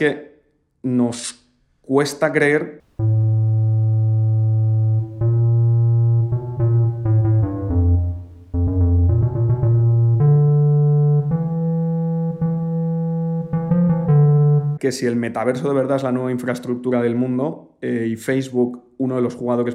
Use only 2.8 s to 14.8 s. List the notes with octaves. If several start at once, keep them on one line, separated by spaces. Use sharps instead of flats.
A2
A#2
B2
A#2
A2
A2
G2
F2
F2
F#2
F2
A#2
B2
A#2
B2
A#2
D3
E3
E3
E3
F3
E3
D3